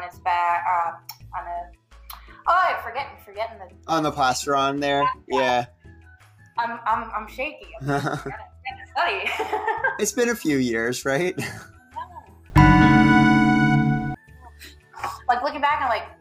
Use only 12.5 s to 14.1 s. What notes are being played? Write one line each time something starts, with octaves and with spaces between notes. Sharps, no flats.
G1 D3 F#3 D#4 F#5 B5
C#3 A3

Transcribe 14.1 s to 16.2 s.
like looking back, I'm like,